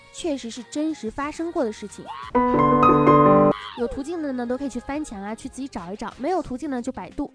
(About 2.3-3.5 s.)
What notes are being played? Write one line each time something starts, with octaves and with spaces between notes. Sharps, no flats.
B3 B5
D3 C6
B3
D#6
D3
D3 C6
G3